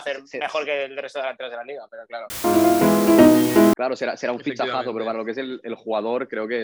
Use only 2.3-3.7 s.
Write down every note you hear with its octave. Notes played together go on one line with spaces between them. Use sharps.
G#2 F4
E4
F4
E3 G#3 E4
E4
B2 D#4
G#3 E4